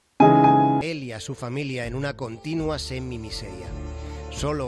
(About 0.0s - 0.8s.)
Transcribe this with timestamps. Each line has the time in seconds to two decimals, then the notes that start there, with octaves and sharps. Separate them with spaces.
0.20 C#3 E3 G#3 D#4 G#5
0.44 G#5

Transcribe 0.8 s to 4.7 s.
él y a su familia en una continua semi-miseria. Solo